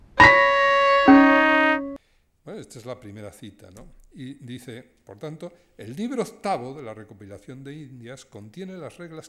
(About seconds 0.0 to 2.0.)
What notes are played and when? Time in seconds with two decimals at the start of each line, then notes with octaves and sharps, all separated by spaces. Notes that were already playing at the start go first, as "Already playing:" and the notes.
0.20 C#5 B5 A#6 B6
1.08 C#4 D#4